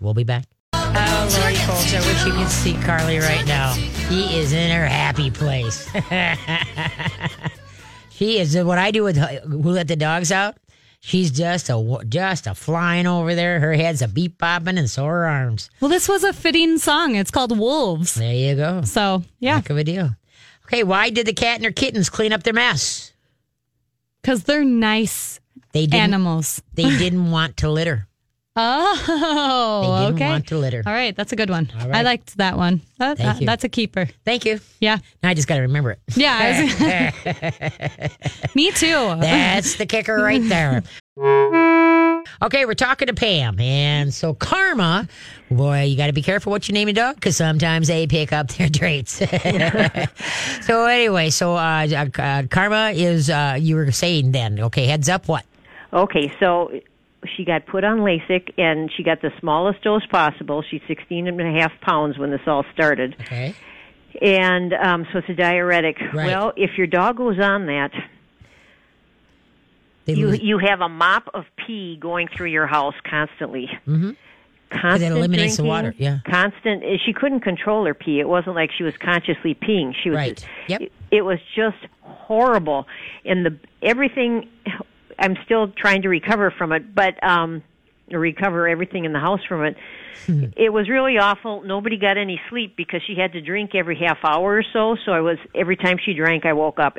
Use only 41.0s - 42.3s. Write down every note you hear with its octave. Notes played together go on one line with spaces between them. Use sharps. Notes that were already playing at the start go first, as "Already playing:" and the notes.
C#3
E4